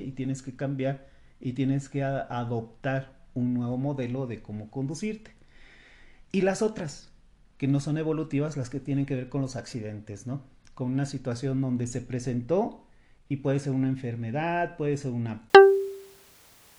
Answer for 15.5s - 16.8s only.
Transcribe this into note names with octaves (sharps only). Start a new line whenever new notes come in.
G4